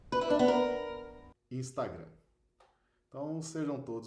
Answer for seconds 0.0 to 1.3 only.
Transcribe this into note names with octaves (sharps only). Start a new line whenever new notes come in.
B4
E4
D4
B3
A#4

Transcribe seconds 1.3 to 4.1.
Instagram. Então sejam todos